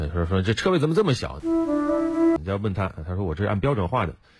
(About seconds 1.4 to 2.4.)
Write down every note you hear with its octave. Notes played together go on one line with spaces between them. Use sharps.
E4
D4
E4
E4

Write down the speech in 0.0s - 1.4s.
说说这车位怎么这么小？